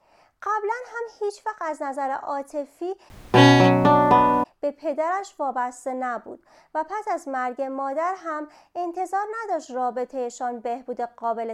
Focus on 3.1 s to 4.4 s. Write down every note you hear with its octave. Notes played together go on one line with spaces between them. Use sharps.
B2 C#4
F#3
D4
B3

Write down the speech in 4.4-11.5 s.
به پدرش وابسته نبود و پس از مرگ مادر هم انتظار نداشت رابطهشان بهبود قابل